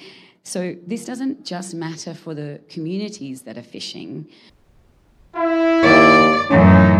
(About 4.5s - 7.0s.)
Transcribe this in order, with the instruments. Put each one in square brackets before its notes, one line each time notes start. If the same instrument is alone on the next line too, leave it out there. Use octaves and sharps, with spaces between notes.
[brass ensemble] E4
[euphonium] D#2 [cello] D5
[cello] F#2 A2 [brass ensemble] E3 D#4 [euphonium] C#4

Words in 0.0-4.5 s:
So, this doesn't just matter for the communities that are fishing,